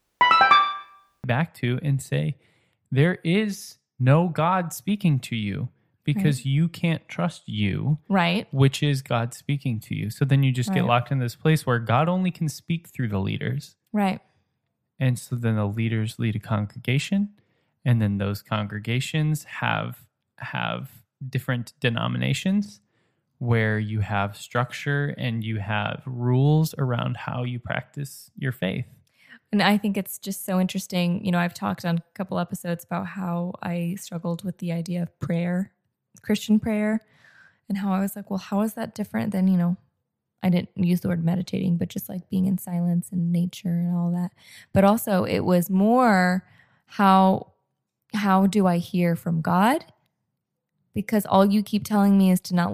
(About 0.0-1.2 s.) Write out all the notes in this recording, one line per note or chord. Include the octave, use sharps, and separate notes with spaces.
B5
E6
G5
D6